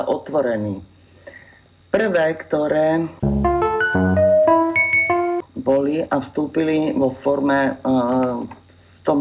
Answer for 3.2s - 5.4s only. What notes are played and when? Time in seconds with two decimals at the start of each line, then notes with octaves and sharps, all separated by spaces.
3.23 C#2
3.45 F4
3.62 A4
3.81 F#6
3.95 F#2
4.17 D#5
4.47 E4
4.76 C#7
4.93 C#7
5.10 F4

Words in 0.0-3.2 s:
otvorený. Prvé, ktoré